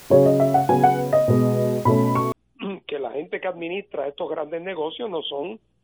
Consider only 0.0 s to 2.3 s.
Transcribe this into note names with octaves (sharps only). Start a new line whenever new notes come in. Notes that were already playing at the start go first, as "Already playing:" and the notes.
C#3 F#3 C#4 C#5
D#5
E5
F#5
C#3 F#3 B3 G#5
F#5
D#5
B2 G#3 B3
B2 A3 C#4 B5
C#6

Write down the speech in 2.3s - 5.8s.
que la gente que administra estos grandes negocios no son